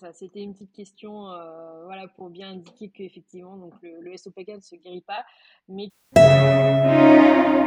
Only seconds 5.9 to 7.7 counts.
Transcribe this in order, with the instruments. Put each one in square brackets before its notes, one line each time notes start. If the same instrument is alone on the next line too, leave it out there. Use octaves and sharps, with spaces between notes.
[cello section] C#3 [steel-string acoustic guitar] E5
[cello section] C#4 D#4 F4